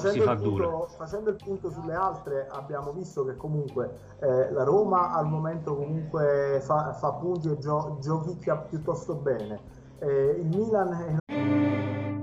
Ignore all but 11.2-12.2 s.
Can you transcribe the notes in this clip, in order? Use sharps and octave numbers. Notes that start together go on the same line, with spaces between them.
G#2 C3 D4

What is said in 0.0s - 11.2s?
si facendo, fa il punto, duro. facendo il punto sulle altre, abbiamo visto che comunque eh, la Roma al momento comunque fa, fa punti e gio- giochicchia piuttosto bene. Eh, il Milan è in